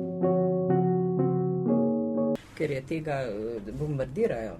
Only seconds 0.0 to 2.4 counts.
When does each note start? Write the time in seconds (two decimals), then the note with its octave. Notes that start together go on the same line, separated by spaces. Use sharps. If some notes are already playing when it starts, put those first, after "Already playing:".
Already playing: F3 C4 F#4 C#5
0.21 F3 C4 F#4 C#5
0.68 C#3 F3 C4 F#4
1.18 C#3 F3 C4 F#4
1.66 A#3 D#4 G#4 C#5
2.14 A#3 D#4 G#4 C#5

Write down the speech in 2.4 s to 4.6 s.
ker je tega eh, bombardirajo.